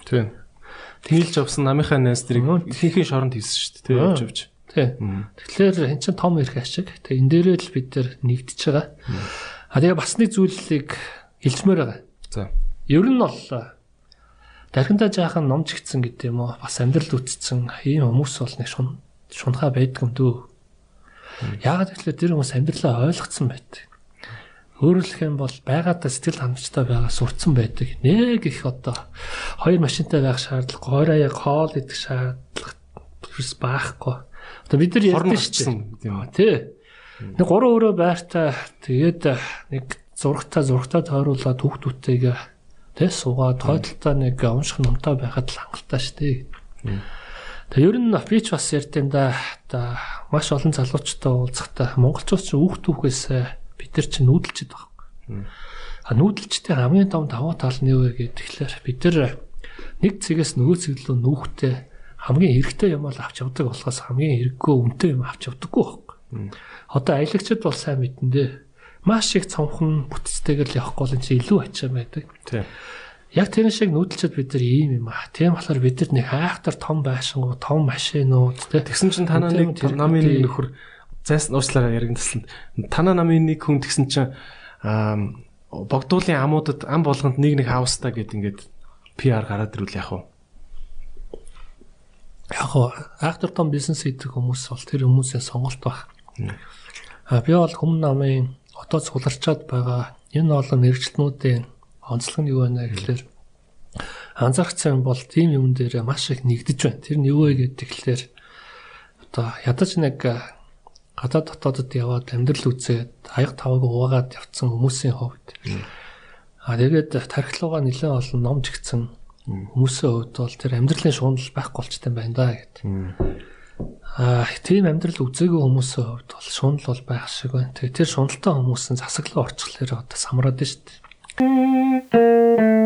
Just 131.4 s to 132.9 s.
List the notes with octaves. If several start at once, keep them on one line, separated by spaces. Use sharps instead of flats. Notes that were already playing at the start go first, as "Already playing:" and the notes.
Already playing: C4
A#3
A3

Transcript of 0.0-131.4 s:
Тийм. Тэгэлж авсан намынхаа найз нарыг ихэнх шоронд хийсэн шүү дээ. Явж явж. Тий. Тэгэхээр эн чинь том эрх ашиг. Тэгээ энэ дээрээ л бид нар нэгдэж байгаа. А тэгээ бас нэг зүйлийг хэлжмээр байгаа. За. Ер нь бол дархандаа жаахан номж гисэн гэдэг юм уу? Бас амьдрал үтцсэн ийм хүмүүс бол нэг шун шунхаа байдаг юм дөө. Яагаад гэвэл тэр хүмүүс амьдралаа ойлгоцсон байдаг. Өөрөлдөх юм бол байгаадаа сэтгэл ханамжтай байгаа сурцсан байдаг. Нэг их одоо хоёр машинтай байх шаардлагагүй, хоёр аяг хоол идэх шаардлага бас байхгүй. Одоо бид нар ярьдэн шүү дээ. Тий. Нэг гурван өрөө байртаа тэгээд нэг зургатаа зургатаа тойруулаад хүүхдүүдтэйгээ тий суугаад тойлолтоо нэг унших номтой байхад л хангалттай шүү дээ. Тэгээ ер нь би ч бас ярьдэн да маш олон залуучтай уулзахдаа монголчууд ч хүүхд түүхээс бид нар чинь нүүдэлчд байхгүй. А нүүдэлчтэй хамгийн том давуу тал нь юу вэ гэхээр бид нар нэг цэгээс нөгөө цэг рүү нүүхтэй хамгийн хэрэгтэй юм бол авч явдаг болохоос хамгийн хэрэггүй үнэтэй юм авч явдаггүй байхгүй. Одоо аялагчд бол сайн мэдэн дээ. Маш их цомхон бүтцтэйгээр л явахгүй л чи илүү ачаа байдаг. Тийм. Яг тэр шиг нүүдэлчд бид нар ийм юм аа. Тийм болохоор бид нар нэг хайхтар том байшингуу, том машинууд тэгсэн чинь танаа нэг намын нэг нөхөр зайс уучлаарай яриг тасланд танаа намын нэг хүн тэгсэн чинь богдуулын амуудад ам болгонд нэг нэг хаустаа гэд ингээд PR гараад ирвэл яах вэ? Яг актер том бизнес хийдэг хүмүүс бол тэр хүмүүсийн сонголт баг. А би бол хүм намын одоо цугларчаад байгаа энэ олон мэрэгчлэнүүдийн онцлог нь юу вэ гэхээр анзаарах цаан бол тийм юм дээр маш их нэгдэж байна. Тэр нь юу вэ гэдэг тэгэхээр одоо ядаж нэг гадаад дотоодод яваад амьдрал үзээд аяг таваг уугаад явцсан хүмүүсийн хувьд. А тэгээд тархилууга нэлээд олон ном жигцэн хүмүүсийн хувьд бол тэр амьдралын шуунал байхгүй болчтой байна да гэдэг. Аа тийм амьдрал үзээгүй хүмүүсийн хувьд бол шунал бол байх шиг байна. Тэгээ тэр шуналтай хүмүүс нь засаглаа орчихлоор одоо самраад шүү дээ.